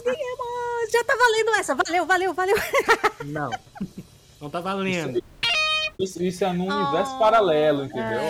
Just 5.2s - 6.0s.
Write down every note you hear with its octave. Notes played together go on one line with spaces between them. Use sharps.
A#4
F5
D#5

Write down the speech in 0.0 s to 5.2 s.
ganhamos! Já tá valendo essa. Valeu, valeu, valeu. Não. Não tá valendo.